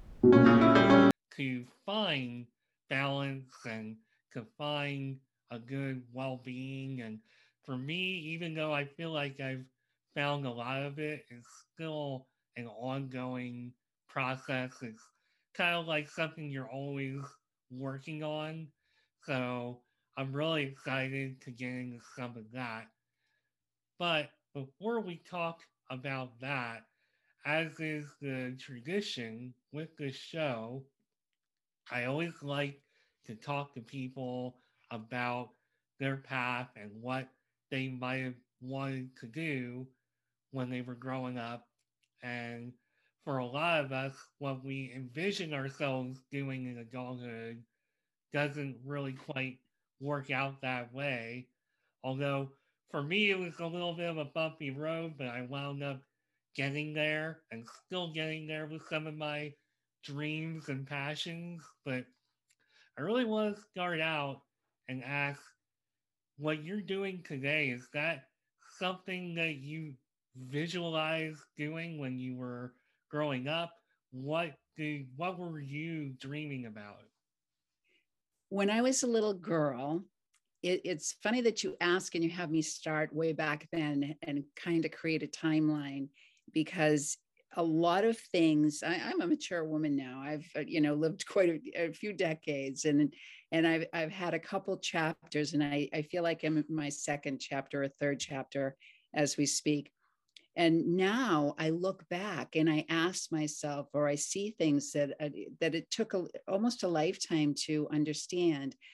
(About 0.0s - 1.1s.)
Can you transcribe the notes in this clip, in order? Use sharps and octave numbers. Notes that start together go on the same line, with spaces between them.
B2
A#2 C#4
C#3
E4
G3
C#4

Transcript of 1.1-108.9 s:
to find balance and to find a good well being. And for me, even though I feel like I've found a lot of it, it's still an ongoing process. It's kind of like something you're always working on. So I'm really excited to get into some of that. But before we talk about that, as is the tradition with this show, I always like to talk to people about their path and what they might have wanted to do when they were growing up. And for a lot of us, what we envision ourselves doing in adulthood doesn't really quite work out that way. Although for me, it was a little bit of a bumpy road, but I wound up getting there and still getting there with some of my dreams and passions. But I really want to start out and ask what you're doing today. Is that something that you visualized doing when you were growing up? What did what were you dreaming about? When I was a little girl, it, it's funny that you ask and you have me start way back then and kind of create a timeline because a lot of things I, am a mature woman now i've uh, you know lived quite a, a, few decades and and I've, I've had a couple chapters and I, I feel like i'm in my second chapter or third chapter as we speak and now i look back and i ask myself or i see things that uh, that it took a, almost a lifetime to understand